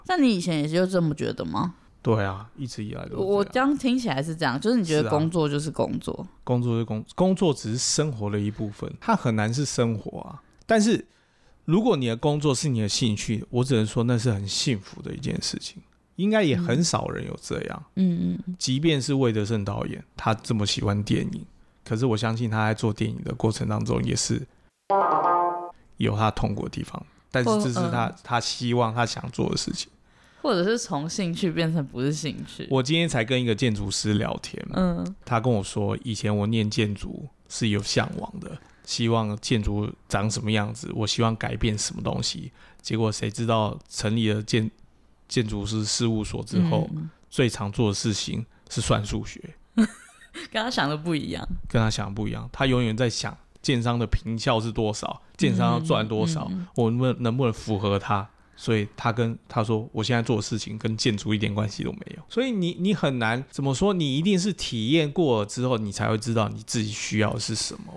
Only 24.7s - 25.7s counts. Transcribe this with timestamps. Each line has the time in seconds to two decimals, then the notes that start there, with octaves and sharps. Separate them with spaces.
24.90 G3
25.01 F3
25.11 D#3
25.24 F3